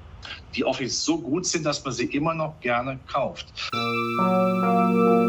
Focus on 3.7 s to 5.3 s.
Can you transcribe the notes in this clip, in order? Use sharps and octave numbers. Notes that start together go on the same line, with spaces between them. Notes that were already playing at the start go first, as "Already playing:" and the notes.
A#2 D6 E6
F#3
A#3
A#2